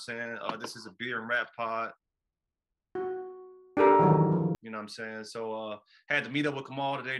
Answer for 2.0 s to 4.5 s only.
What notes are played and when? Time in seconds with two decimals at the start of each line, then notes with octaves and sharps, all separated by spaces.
2.95 F#4
3.77 D4 G4 A4 A#4
3.99 D#3 E3 F#3
4.32 F3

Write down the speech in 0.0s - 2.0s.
saying? Uh, this is a beer and rap pod.